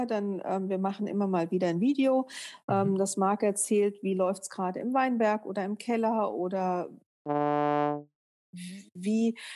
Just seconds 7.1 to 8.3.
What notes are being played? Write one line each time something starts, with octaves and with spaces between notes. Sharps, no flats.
D3